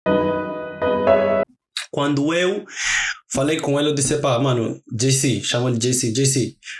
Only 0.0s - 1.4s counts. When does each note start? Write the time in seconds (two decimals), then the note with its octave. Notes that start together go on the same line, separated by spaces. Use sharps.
0.06 F#2 D#3 F#3 B4 D#5
0.82 B4 D#5
1.07 C#5 E5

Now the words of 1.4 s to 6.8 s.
quando eu falei com ele eu disse pá mano JC chama ele JC JC